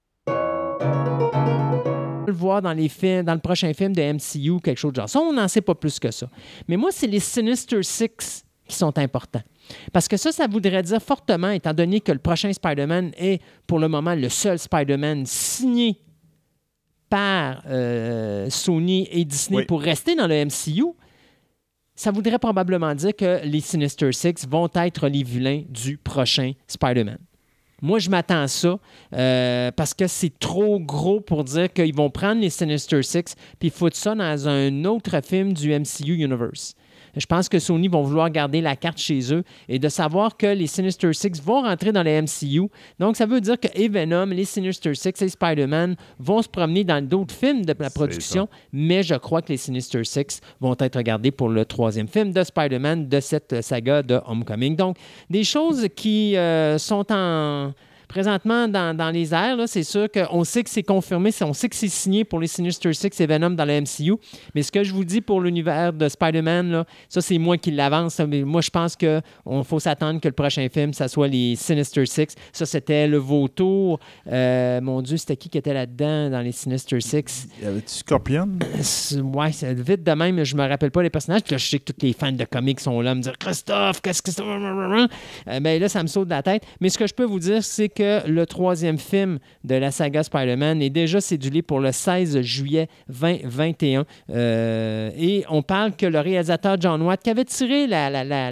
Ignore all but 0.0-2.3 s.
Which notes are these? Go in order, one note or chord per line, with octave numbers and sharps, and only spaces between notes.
F2 C3 E3 C#5
D#2 C#3 E3 D5
C#5
B4
A#4
D#2 C#3 E3 A4
A#4
A4
B4
D#2 C#3 E3 C#5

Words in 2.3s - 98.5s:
le voir dans, les films, dans le prochain film de MCU, quelque chose de genre. Ça, on n'en sait pas plus que ça. Mais moi, c'est les Sinister Six qui sont importants. Parce que ça, ça voudrait dire fortement, étant donné que le prochain Spider-Man est pour le moment le seul Spider-Man signé par euh, Sony et Disney Oui. pour rester dans le MCU, ça voudrait probablement dire que les Sinister Six vont être les vilains du prochain Spider-Man. Moi, je m'attends à ça euh, parce que c'est trop gros pour dire qu'ils vont prendre les Sinister Six puis foutre ça dans un autre film du MCU Universe. Je pense que Sony vont vouloir garder la carte chez eux et de savoir que les Sinister Six vont rentrer dans le MCU. Donc, ça veut dire que et Venom, les Sinister Six et Spider-Man vont se promener dans d'autres films de la production, mais je crois que les Sinister Six vont être regardés pour le troisième film de Spider-Man de cette saga de Homecoming. Donc, des choses qui euh, sont en présentement dans, dans les airs, c'est sûr qu'on sait que c'est confirmé, on sait que c'est signé pour les Sinister Six et Venom dans le MCU. Mais ce que je vous dis pour l'univers de Spider-Man, ça, c'est moi qui l'avance. Mais moi, je pense qu'il faut s'attendre que le prochain film, ça soit les Sinister Six. Ça, c'était le vautour. Euh, mon Dieu, c'était qui qui était là-dedans dans les Sinister Six? Y avait-tu Scorpion? Ouais, c'est vite de même, je me rappelle pas les personnages. Puis là, je sais que tous les fans de comics sont là à me dire Christophe, qu'est-ce que c'est? Euh, Ben là, ça me saute de la tête. Mais ce que je peux vous dire, c'est que le troisième film de la saga Spider-Man est déjà cédulé pour le 16 juillet 2021. Euh, et on parle que le réalisateur John Watt, qui avait tiré la, la- la-